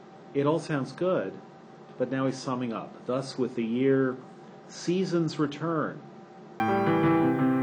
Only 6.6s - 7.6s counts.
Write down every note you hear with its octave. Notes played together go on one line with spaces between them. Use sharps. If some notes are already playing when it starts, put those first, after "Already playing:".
Already playing: A2 G5
G3
E3
E3
C3
C3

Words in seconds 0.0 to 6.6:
it all sounds good, but now he's summing up. Thus with the year, seasons return,